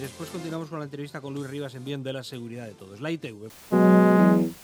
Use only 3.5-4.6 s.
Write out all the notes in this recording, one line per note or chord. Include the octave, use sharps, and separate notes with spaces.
B2 F#3 G#3
E2